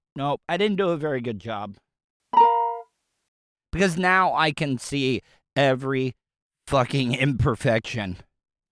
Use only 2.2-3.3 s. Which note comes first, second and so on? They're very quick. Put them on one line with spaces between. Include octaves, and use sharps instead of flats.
B5 A#5 A#4 F5